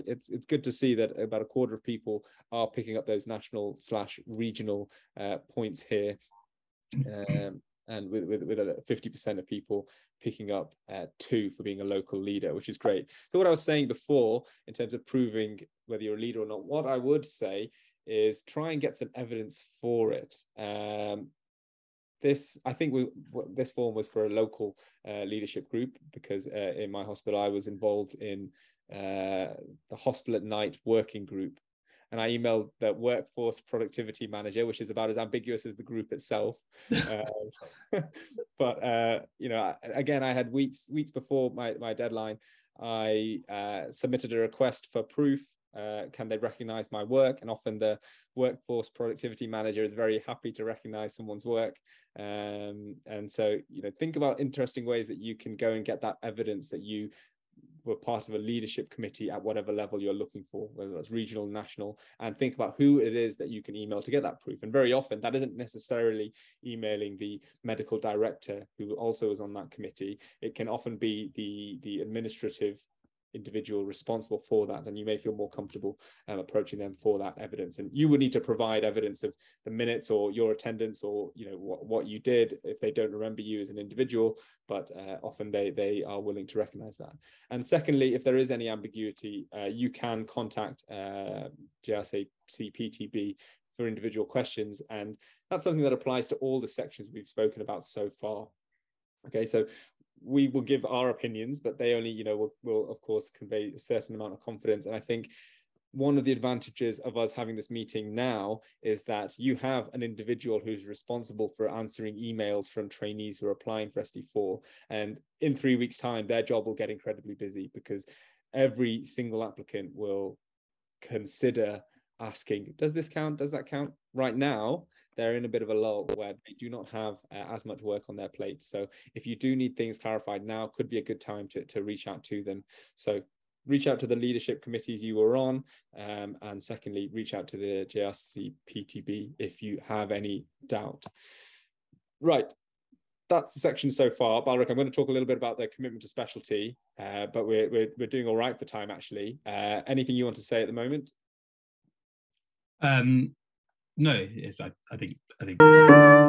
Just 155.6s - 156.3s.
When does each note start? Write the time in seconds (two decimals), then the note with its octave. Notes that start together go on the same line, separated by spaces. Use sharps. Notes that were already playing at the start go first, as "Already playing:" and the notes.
Already playing: D#3 A#4
155.88 D3 D5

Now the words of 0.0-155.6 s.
it's it's good to see that about a quarter of people are picking up those national slash regional uh, points here. Um, and with, with, with 50% of people picking up uh, two for being a local leader, which is great. So, what I was saying before, in terms of proving whether you're a leader or not, what I would say is try and get some evidence for it. Um, this, I think, we, this form was for a local uh, leadership group because uh, in my hospital I was involved in uh, the hospital at night working group, and I emailed the workforce productivity manager, which is about as ambiguous as the group itself. um, but uh, you know, again, I had weeks weeks before my my deadline. I uh, submitted a request for proof. Uh, can they recognize my work? And often the workforce productivity manager is very happy to recognize someone's work. Um, and so, you know, think about interesting ways that you can go and get that evidence that you were part of a leadership committee at whatever level you're looking for, whether that's regional, national, and think about who it is that you can email to get that proof. And very often that isn't necessarily emailing the medical director who also is on that committee. It can often be the, the administrative individual responsible for that and you may feel more comfortable um, approaching them for that evidence. And you would need to provide evidence of the minutes or your attendance or you know what, what you did if they don't remember you as an individual but uh, often they they are willing to recognize that. And secondly if there is any ambiguity uh, you can contact uh, CPTB for individual questions. And that's something that applies to all the sections we've spoken about so far okay so we will give our opinions, but they only, you know, will, will of course convey a certain amount of confidence. And I think one of the advantages of us having this meeting now is that you have an individual who's responsible for answering emails from trainees who are applying for ST4. And in three weeks' time, their job will get incredibly busy because every single applicant will consider asking, does this count? Does that count? Right now, they're in a bit of a lull where they do not have uh, as much work on their plate. So if you do need things clarified now, could be a good time to, to reach out to them. So reach out to the leadership committees you were on. Um, and secondly, reach out to the JRC PTB if you have any doubt. Right. That's the section so far. Balric, I'm going to talk a little bit about the commitment to specialty, uh, but we're, we're, we're doing all right for time, actually. Uh, anything you want to say at the moment? Um, no, I, I, think I think